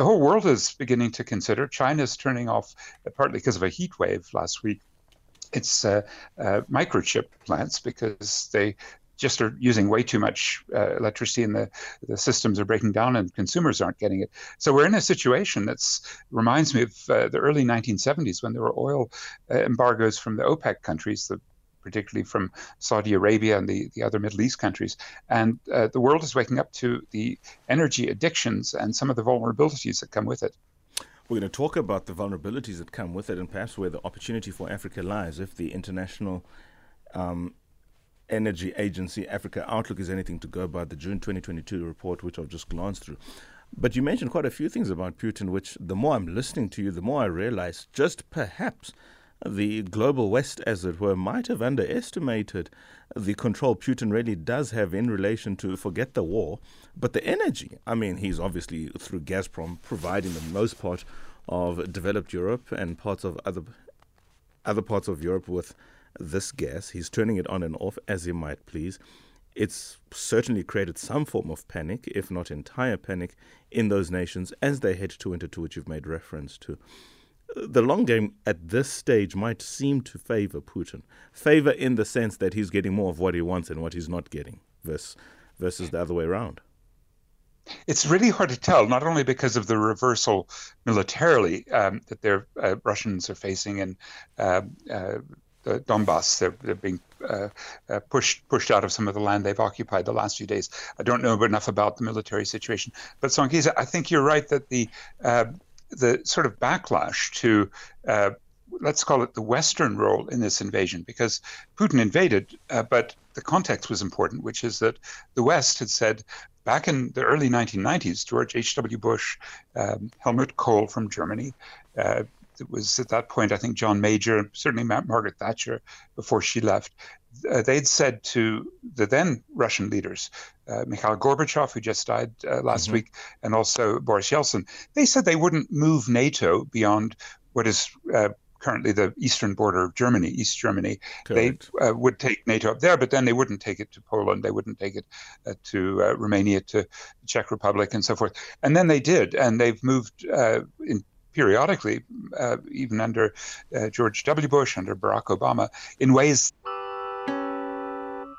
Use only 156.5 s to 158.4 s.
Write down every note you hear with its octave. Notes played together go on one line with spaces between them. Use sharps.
G4 B4 A5 C#6 D6 E6
C#4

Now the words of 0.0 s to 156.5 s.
whole world is beginning to consider. China's turning off, uh, partly because of a heat wave last week, its uh, uh, microchip plants because they just are using way too much uh, electricity and the, the systems are breaking down and consumers aren't getting it. So we're in a situation that reminds me of uh, the early 1970s when there were oil uh, embargoes from the OPEC countries, the particularly from Saudi Arabia and the, the other Middle East countries. And uh, the world is waking up to the energy addictions and some of the vulnerabilities that come with it. We're going to talk about the vulnerabilities that come with it and perhaps where the opportunity for Africa lies if the international um, Energy Agency Africa Outlook is anything to go by, the June 2022 report, which I've just glanced through. But you mentioned quite a few things about Putin, which the more I'm listening to you, the more I realize just perhaps the global West, as it were, might have underestimated the control Putin really does have in relation to forget the war, but the energy. I mean, he's obviously through Gazprom providing the most part of developed Europe and parts of other other parts of Europe with this gas. He's turning it on and off as he might please. It's certainly created some form of panic, if not entire panic, in those nations as they head to winter to which you've made reference to. The long game at this stage might seem to favor Putin. Favor in the sense that he's getting more of what he wants and what he's not getting, versus, versus the other way around. It's really hard to tell, not only because of the reversal militarily um, that the uh, Russians are facing in uh, uh, the Donbass. They're, they're being uh, uh, pushed pushed out of some of the land they've occupied the last few days. I don't know enough about the military situation, but Songezo, I think you're right that the uh, the sort of backlash to uh, let's call it the Western role in this invasion, because Putin invaded, uh, but the context was important, which is that the West had said back in the early 1990s, George H.W. Bush, um, Helmut Kohl from Germany, uh, it was at that point, I think John Major, certainly Margaret Thatcher, before she left, uh, they'd said to the then Russian leaders, uh, Mikhail Gorbachev, who just died uh, last mm-hmm. week, and also Boris Yeltsin, they said they wouldn't move NATO beyond what is uh, currently the eastern border of Germany, East Germany. Correct. They uh, would take NATO up there, but then they wouldn't take it to Poland. They wouldn't take it uh, to uh, Romania, to the Czech Republic, and so forth. And then they did, and they've moved uh, in periodically, uh, even under uh, George W. Bush, under Barack Obama, in ways